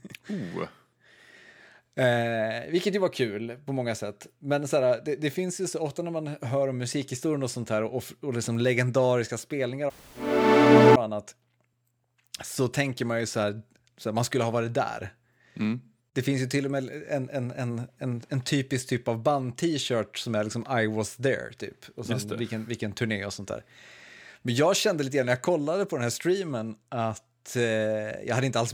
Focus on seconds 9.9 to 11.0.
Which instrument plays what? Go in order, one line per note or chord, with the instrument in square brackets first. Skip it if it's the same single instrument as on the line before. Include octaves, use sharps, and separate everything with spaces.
[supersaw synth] B2 A3 D4 A4